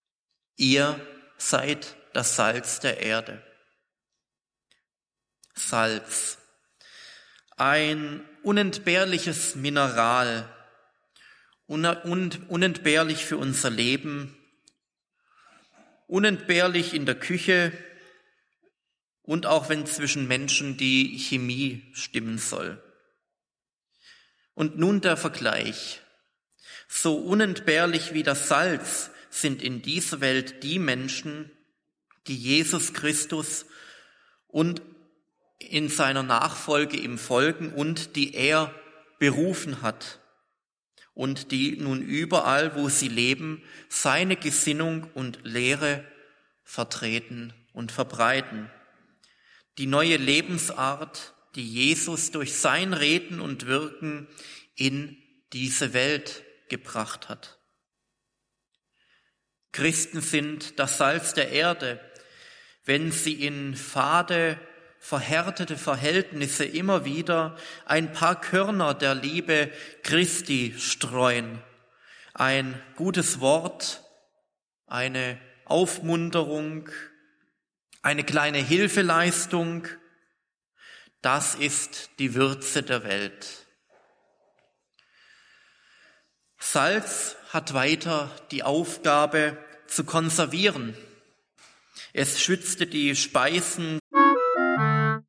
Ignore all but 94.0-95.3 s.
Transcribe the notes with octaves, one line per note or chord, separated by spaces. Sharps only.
C#4 D4 E4 C#5
B4 E6
C4 F4 D#5 F5
D3 A3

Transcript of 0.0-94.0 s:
Ihr seid das Salz der Erde. Salz. Ein unentbehrliches Mineral unentbehrlich für unser Leben, unentbehrlich in der Küche und auch wenn zwischen Menschen die Chemie stimmen soll. Und nun der Vergleich. So unentbehrlich wie das Salz sind in dieser Welt die Menschen, die Jesus Christus und in seiner Nachfolge ihm folgen und die er berufen hat und die nun überall, wo sie leben, seine Gesinnung und Lehre vertreten und verbreiten. Die neue Lebensart, die Jesus durch sein Reden und Wirken in diese Welt gebracht hat. Christen sind das Salz der Erde, wenn sie in fade, verhärtete Verhältnisse immer wieder ein paar Körner der Liebe Christi streuen. Ein gutes Wort, eine Aufmunterung, eine kleine Hilfeleistung, das ist die Würze der Welt. Salz hat weiter die Aufgabe zu konservieren. Es schützte die Speisen